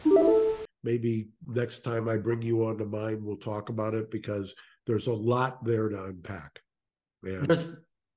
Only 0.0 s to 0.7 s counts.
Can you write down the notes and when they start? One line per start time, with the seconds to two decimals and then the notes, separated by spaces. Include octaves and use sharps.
0.05 D#4
0.11 G4
0.16 E5
0.22 E4
0.27 A4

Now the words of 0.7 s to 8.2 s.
maybe next time I bring you onto mine, we'll talk about it because there's a lot there to unpack. Yeah. There's,